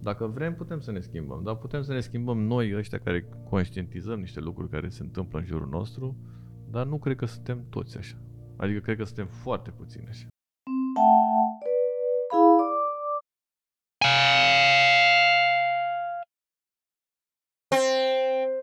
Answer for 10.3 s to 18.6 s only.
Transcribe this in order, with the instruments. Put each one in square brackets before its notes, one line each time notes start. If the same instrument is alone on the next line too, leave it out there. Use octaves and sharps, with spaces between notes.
[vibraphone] C4
A3 E5 F#5 G5 A5
B4 D5
E4 G#4 F5 B5
D5 D6
[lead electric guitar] F5 G#5
[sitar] C4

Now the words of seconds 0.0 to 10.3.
Dacă vrem, putem să ne schimbăm, dar putem să ne schimbăm noi, ăștia care conștientizăm niște lucruri care se întâmplă în jurul nostru, dar nu cred că suntem toți așa. Adică cred că suntem foarte puțini așa.